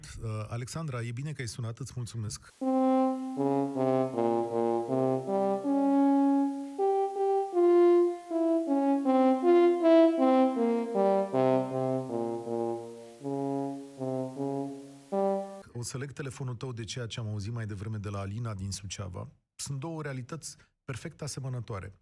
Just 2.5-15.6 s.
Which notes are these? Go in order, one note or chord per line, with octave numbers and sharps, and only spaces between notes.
C4
C#3
C3
A#2
A#2
C3
G3
C#4
G4
G4
F4
E4
C#4
C4
F4
E4
C4
A#3
G3
C3
C3
A#2
A#2
C#3
C3
C#3
G3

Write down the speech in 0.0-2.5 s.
Uh, Alexandra, e bine că ai sunat, îți mulțumesc.